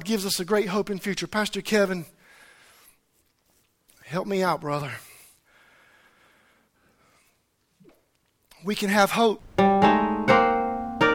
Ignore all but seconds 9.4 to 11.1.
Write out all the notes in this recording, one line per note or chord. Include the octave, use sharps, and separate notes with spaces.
G3
G#3 A3 D#4
A#3 C4 C5 F#5
D#4 A#4 D5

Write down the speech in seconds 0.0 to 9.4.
gives us a great hope in future. Pastor Kevin, help me out, brother. We can have hope